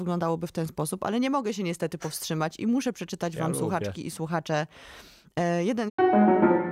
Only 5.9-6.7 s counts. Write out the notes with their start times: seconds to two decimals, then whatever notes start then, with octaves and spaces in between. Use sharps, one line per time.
5.98 F#4
6.13 G#3
6.28 F#3
6.42 F3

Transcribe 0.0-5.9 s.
wyglądałoby w ten sposób, ale nie mogę się niestety powstrzymać i muszę przeczytać Ja wam, lubię. słuchaczki i słuchacze, e, jeden